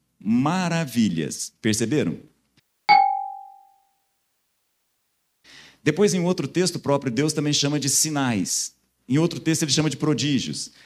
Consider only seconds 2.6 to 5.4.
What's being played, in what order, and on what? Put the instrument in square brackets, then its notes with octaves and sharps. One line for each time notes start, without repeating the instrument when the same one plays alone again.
[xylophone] G5 G#5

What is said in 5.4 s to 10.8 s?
Depois, em outro texto, próprio Deus também chama de sinais. Em outro texto, ele chama de prodígios.